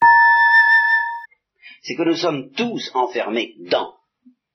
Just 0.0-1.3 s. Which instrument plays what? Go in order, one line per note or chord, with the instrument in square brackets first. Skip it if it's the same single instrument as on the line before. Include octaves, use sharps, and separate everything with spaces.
[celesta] A#5 [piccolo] A6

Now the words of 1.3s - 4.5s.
C'est que nous sommes tous enfermés dans